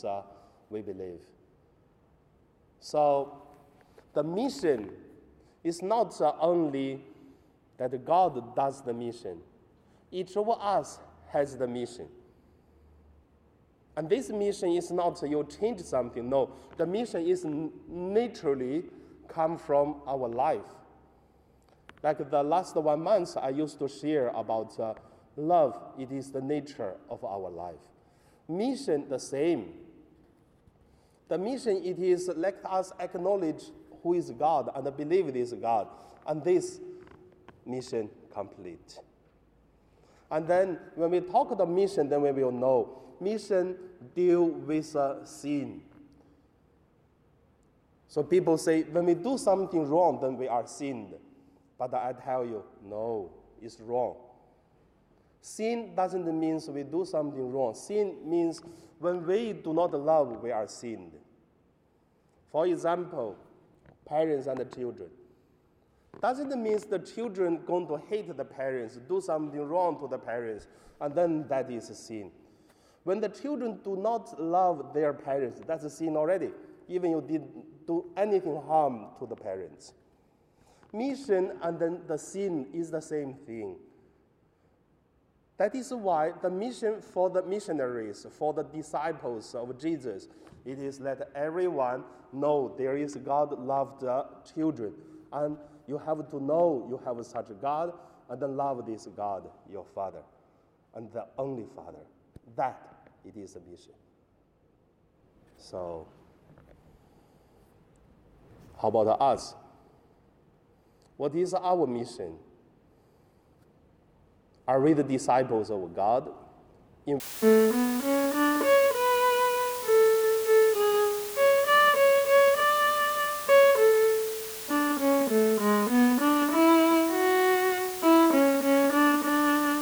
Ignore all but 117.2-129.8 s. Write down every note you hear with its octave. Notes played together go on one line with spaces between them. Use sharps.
A3
B3
C#4
D4
C#5
B4
A4
A4
G#4
C#5
D5
C#5
C#5
D5
C#5
A4
D4
C#4
A3
G#3
B3
D4
E4
F#4
E4
C#4
C#4
D4
D4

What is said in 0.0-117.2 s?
uh, we believe. So the mission is not only that God does the mission. Each of us has the mission. And this mission is not you change something. No, the mission is naturally come from our life. Like the last one month, I used to share about uh, Love, it is the nature of our life. Mission, the same. The mission, it is let us acknowledge who is God and believe this God. And this mission complete. And then when we talk about mission, then we will know mission deal with uh, sin. So people say when we do something wrong, then we are sinned. But I tell you, no, it's wrong. Sin doesn't mean we do something wrong. Sin means when we do not love, we are sinned. For example, parents and the children. Doesn't mean the children going to hate the parents, do something wrong to the parents, and then that is a sin. When the children do not love their parents, that's a sin already, even you didn't do anything harm to the parents. Mission and then the sin is the same thing. That is why the mission for the missionaries, for the disciples of Jesus, it is let everyone know there is God loved uh, children. And you have to know you have such a God and then love this God, your Father, and the only Father. That it is a mission. So, how about us? What is our mission? Are we the disciples of God? In